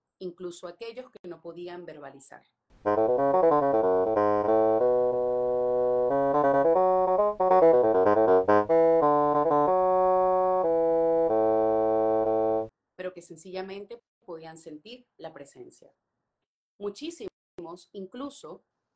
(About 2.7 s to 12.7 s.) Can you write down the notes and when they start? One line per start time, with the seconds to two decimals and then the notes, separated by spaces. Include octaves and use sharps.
2.86 G#2
2.97 A2
3.08 B2
3.18 C#3
3.34 F#3
3.43 E3
3.51 D3
3.61 C#3
3.73 A2
3.83 F#2
4.06 A2
4.16 G#2
4.43 G#2
4.48 A2
4.80 B2
5.13 B2
6.10 C#3
6.33 D3
6.43 C#3
6.54 C#3
6.64 E3
6.75 F#3
7.07 F#3
7.18 G#3
7.40 F#3
7.50 F#3
7.62 E3
7.73 B2
7.83 A2
7.94 F#2
8.05 G#2
8.15 A2
8.27 F#2
8.48 G#2
8.69 E3
9.02 D3
9.34 D3
9.45 E3
9.50 D3
9.68 F#3
10.64 E3
11.29 A2
12.26 A2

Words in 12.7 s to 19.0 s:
pero que sencillamente podían sentir la presencia. Muchísimos, incluso